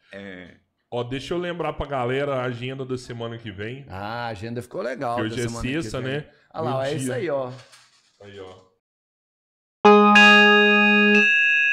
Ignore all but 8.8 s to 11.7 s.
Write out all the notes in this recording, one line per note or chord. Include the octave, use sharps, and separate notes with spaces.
G#3 G#4 D#6
G#6 D#7 F7
E7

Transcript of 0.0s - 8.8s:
É, Ó, deixa eu lembrar pra galera a agenda da semana que vem. Ah, a agenda ficou legal. Que hoje da é semana que sexta, né? Olha lá, No ó, é isso aí, ó. Aí, ó.